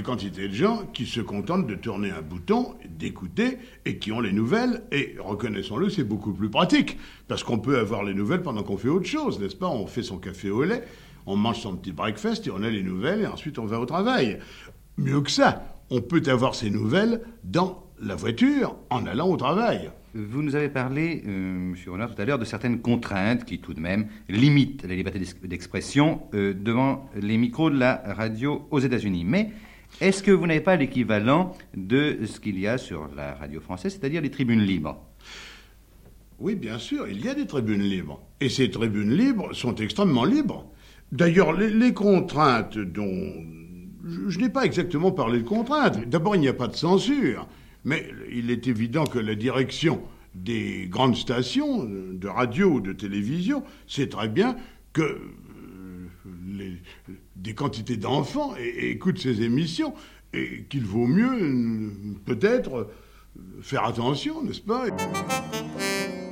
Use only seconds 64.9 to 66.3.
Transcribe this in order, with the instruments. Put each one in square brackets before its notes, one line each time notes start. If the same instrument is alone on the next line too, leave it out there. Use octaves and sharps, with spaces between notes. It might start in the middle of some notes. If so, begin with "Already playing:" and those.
Already playing: [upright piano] G1 F#2 G3
[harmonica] A4
[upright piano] E3
[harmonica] G4
[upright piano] D#2 [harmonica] C4
[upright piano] D#3 [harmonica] A3
[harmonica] G3 [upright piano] C4
[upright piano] F#3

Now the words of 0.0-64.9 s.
quantités de gens qui se contentent de tourner un bouton, d'écouter, et qui ont les nouvelles, et reconnaissons-le, c'est beaucoup plus pratique, parce qu'on peut avoir les nouvelles pendant qu'on fait autre chose, n'est-ce pas? On fait son café au lait, on mange son petit breakfast, et on a les nouvelles, et ensuite on va au travail. Mieux que ça, on peut avoir ces nouvelles dans la voiture en allant au travail. Vous nous avez parlé, euh, Monsieur Renard, tout à l'heure, de certaines contraintes qui, tout de même, limitent la liberté d'expression euh, devant les micros de la radio aux États-Unis. Mais est-ce que vous n'avez pas l'équivalent de ce qu'il y a sur la radio française, c'est-à-dire les tribunes libres? Oui, bien sûr, il y a des tribunes libres. Et ces tribunes libres sont extrêmement libres. D'ailleurs, les, contraintes dont... Je, je n'ai pas exactement parlé de contraintes. D'abord, il n'y a pas de censure. Mais il est évident que la direction des grandes stations de radio ou de télévision sait très bien que euh, des quantités d'enfants écoutent ces émissions et qu'il vaut mieux peut-être faire attention, n'est-ce pas,